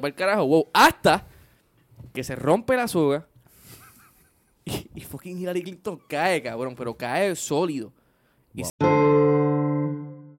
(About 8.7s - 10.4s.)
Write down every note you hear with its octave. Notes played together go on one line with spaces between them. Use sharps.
D3 C5